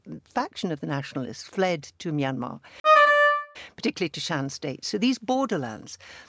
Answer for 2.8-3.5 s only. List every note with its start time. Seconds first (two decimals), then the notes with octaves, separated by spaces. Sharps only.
2.85 D#5
2.96 D5
3.06 D5